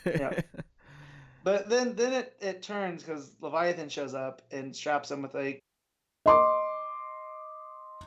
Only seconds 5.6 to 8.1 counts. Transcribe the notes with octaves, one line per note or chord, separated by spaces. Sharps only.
D#5 C6 D6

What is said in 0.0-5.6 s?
Yeah. But then then it, it turns because Leviathan shows up and straps him with a